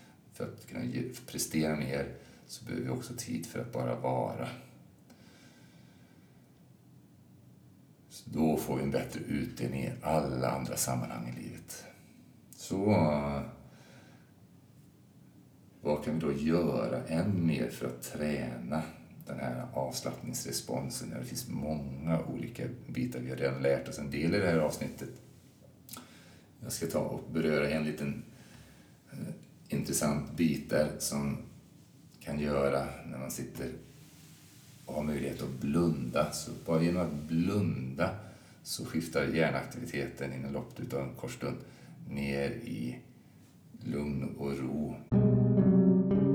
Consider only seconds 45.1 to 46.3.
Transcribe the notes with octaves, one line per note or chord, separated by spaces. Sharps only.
B2 G3 G#3
C3 F#3 G3
C#3 G3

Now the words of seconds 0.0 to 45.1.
för att kunna prestera mer så behöver vi också tid för att bara vara. Så då får vi en bättre utdelning i alla andra sammanhang i livet. Så vad kan vi då göra än mer för att träna den här avslappningsresponsen. Det finns många olika bitar. Vi har redan lärt oss en del i det här avsnittet. Jag ska ta och beröra en liten eh, intressant bit där som kan göra när man sitter och har möjlighet att blunda. Så bara genom att blunda så skiftar hjärnaktiviteten inom loppet av en kort stund ner i lugn och ro.